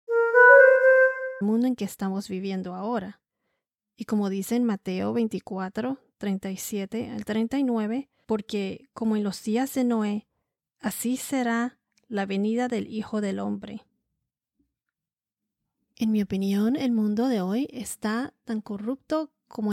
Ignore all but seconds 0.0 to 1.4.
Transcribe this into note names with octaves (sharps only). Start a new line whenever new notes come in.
A#4
B4
C#5
C5
C5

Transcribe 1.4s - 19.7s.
mundo en que estamos viviendo ahora. Y como dice en Mateo 24, 37 al 39, porque como en los días de Noé, Así será la venida del Hijo del Hombre. En mi opinión, el mundo de hoy está tan corrupto como